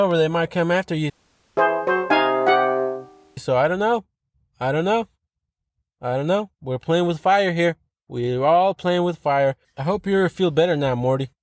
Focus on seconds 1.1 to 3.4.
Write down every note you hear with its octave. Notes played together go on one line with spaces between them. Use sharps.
E3 G#4 C5
F#3 C5
C3 D#4 F5 G#5
G4 F#5